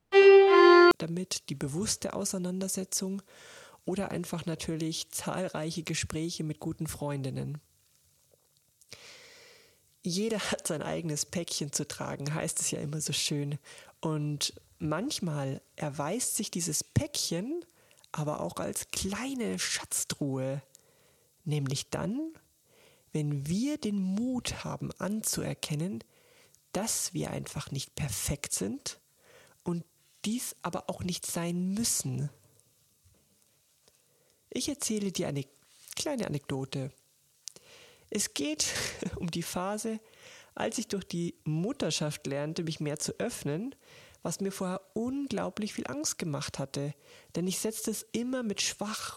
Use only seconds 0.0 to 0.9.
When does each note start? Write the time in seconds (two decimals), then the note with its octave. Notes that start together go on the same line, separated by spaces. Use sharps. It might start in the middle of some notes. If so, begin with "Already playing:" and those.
0.13 G4
0.48 F4